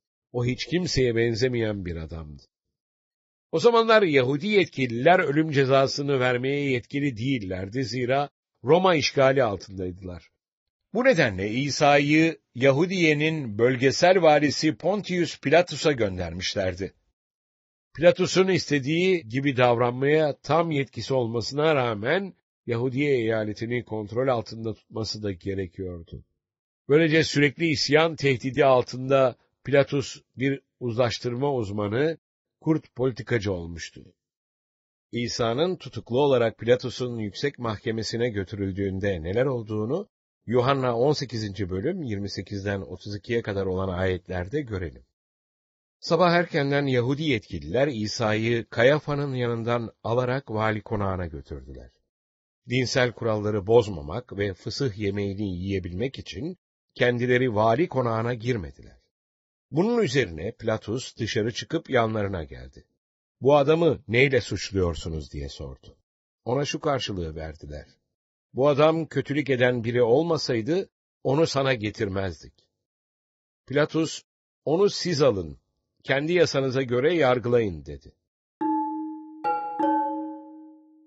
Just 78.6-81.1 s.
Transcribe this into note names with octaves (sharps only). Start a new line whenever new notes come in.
D#4
B4 G#5
D#4 C#5